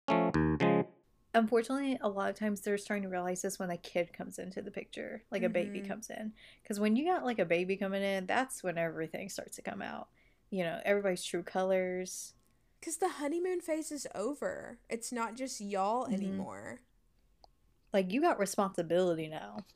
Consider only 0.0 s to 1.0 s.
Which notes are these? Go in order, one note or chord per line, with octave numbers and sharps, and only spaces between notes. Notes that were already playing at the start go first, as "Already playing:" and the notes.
F3 A3 C#4
D#2
C#3 F3 G#3